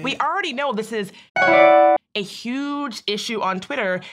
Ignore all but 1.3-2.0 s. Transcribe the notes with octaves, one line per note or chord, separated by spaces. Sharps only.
F#5
C#5
E4
D5